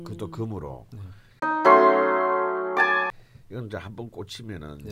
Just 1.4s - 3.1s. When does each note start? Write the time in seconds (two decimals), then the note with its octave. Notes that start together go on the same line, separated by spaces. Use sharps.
1.42 D#4
1.65 F#3 A3 C#4 C6
2.77 G#5 A5 D6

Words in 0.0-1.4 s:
그것도 금으로 네.